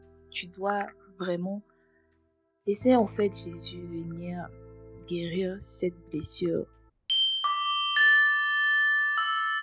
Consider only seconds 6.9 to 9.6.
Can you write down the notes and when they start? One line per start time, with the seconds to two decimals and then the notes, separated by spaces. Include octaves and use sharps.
7.10 G7
7.44 D6
7.96 A6
9.18 E6